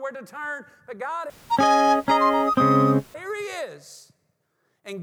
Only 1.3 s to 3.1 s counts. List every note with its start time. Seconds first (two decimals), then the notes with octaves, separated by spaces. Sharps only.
1.50 A#5
1.59 C#4 G#4 D#5 G#5
2.08 C#4 G#4 D#5 A#5
2.21 C6
2.33 A#5
2.45 D#6
2.57 C#3 G#3 C4 D#6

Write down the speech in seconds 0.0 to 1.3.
where to turn, but God,